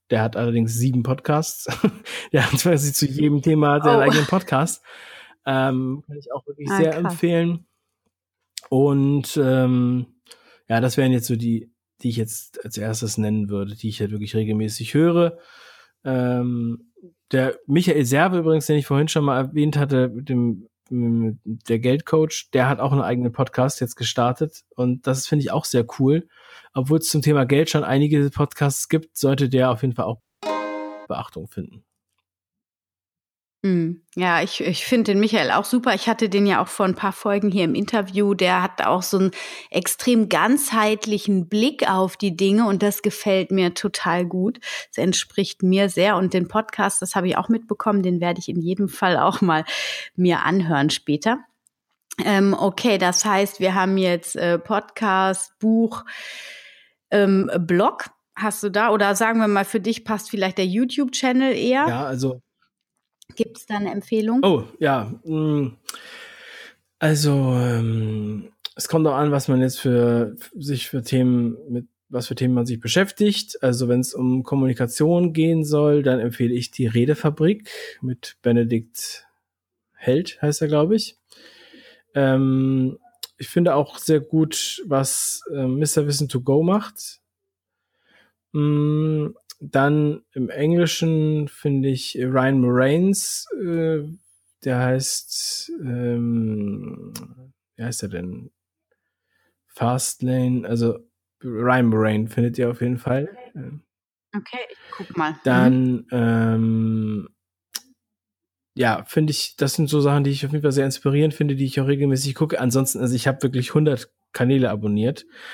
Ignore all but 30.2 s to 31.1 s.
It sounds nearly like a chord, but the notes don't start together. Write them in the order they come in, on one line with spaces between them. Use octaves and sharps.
G#4 D#4 C5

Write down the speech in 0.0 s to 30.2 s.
Der hat allerdings sieben Podcasts. der hat quasi zu jedem Thema oh. eigenen Podcast. Ähm, kann ich auch wirklich ah, sehr krass. empfehlen. Und ähm, ja, das wären jetzt so die, die ich jetzt als erstes nennen würde, die ich halt wirklich regelmäßig höre. Ähm, der Michael Serve übrigens, den ich vorhin schon mal erwähnt hatte, mit dem der Geldcoach, der hat auch einen eigenen Podcast jetzt gestartet und das finde ich auch sehr cool. Obwohl es zum Thema Geld schon einige Podcasts gibt, sollte der auf jeden Fall auch